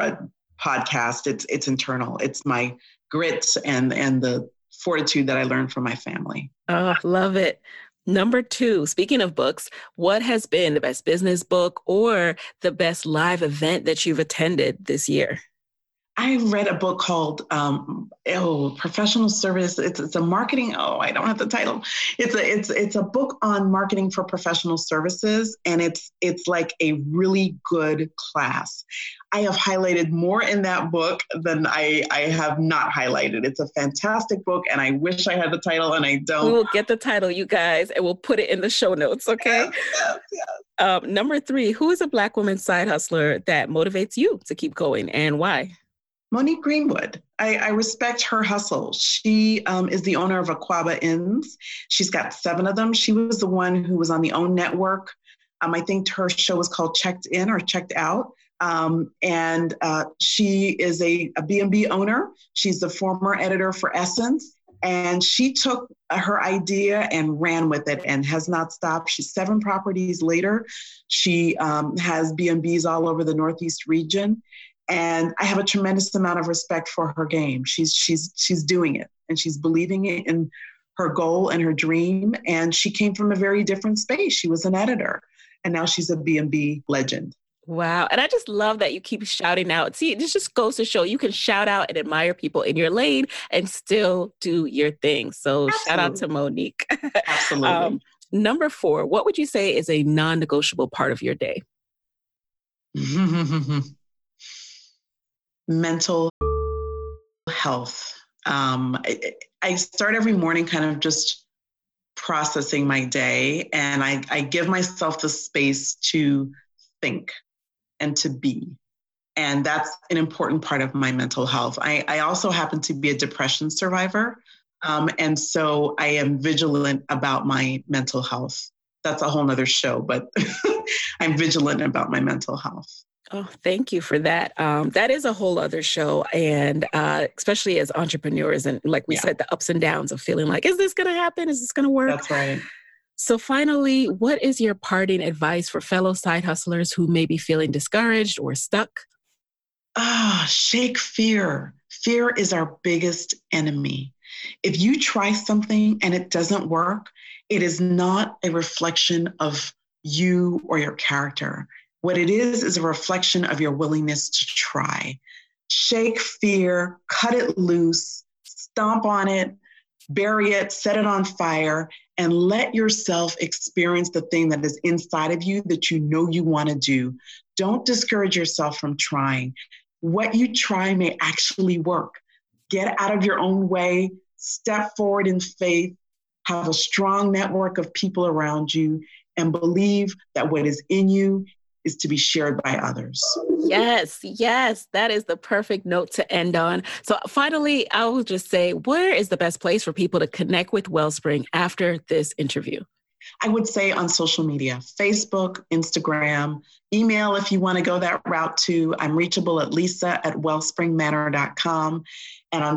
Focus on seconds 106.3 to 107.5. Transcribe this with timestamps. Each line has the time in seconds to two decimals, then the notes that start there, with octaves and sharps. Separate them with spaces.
106.41 D2 A4 D6